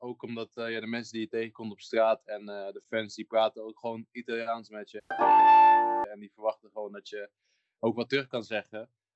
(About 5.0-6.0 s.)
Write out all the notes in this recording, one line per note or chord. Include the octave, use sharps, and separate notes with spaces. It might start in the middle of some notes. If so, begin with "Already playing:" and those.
G5
G3 A#3 D4 F4 G#5
A5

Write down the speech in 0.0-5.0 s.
Ook omdat ja, de mensen die je tegenkomt op straat en de fans die praten ook gewoon Italiaans met je.